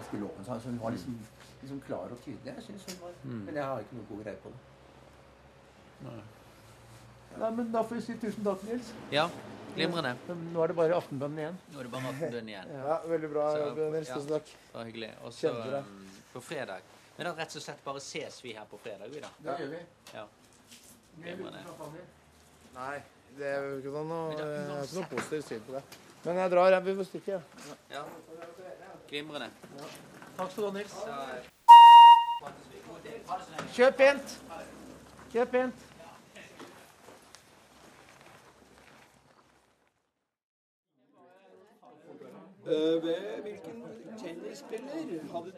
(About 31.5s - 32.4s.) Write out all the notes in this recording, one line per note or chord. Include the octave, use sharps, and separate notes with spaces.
A#5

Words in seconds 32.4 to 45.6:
Kjøp vi. God del. Ha det så lenge. Kjør pent! Kjør pent. Ved hvilken tennisspiller hadde